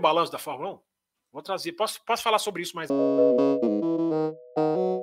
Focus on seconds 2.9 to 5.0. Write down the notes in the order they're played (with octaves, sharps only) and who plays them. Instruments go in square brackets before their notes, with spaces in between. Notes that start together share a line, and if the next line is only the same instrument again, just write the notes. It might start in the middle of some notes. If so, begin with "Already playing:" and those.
Already playing: [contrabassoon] C#3 [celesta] C#5 E5
[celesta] B4 D#5
B4 D#5
[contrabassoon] B2
C#3
A#2
G#2
E3
E3
D#3
[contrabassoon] D#3 [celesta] D#5 F#5
[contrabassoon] F#3 [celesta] B4 D#5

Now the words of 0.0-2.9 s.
balanço da Fórmula 1? Vou trazer, posso, posso falar sobre isso mais